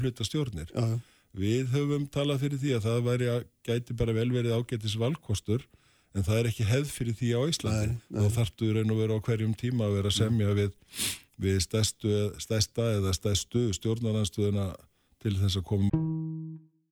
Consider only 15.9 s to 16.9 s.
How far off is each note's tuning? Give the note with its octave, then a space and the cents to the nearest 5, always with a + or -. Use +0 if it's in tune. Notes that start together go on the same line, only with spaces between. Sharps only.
D#3 +45